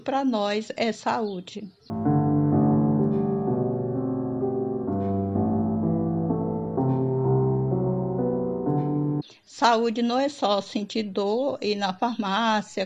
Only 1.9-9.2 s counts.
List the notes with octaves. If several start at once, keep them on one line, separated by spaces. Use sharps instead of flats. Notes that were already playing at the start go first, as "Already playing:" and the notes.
Already playing: A1 G2
D3
A1
G3
B2
C4
G4
G2
A1
E3
A3
C3
C2
F#3
B3
D3